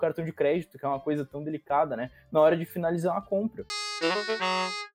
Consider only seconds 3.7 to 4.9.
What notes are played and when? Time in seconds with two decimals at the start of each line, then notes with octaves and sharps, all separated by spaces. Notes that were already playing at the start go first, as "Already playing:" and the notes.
Already playing: G#4
4.01 E3 F#4
4.10 F#3
4.15 G#3
4.29 A3
4.41 F#3 G#4